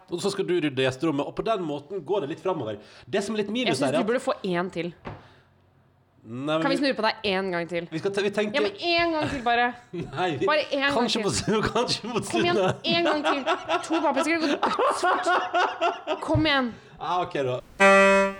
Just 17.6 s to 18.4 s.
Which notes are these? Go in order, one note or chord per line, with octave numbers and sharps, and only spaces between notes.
G3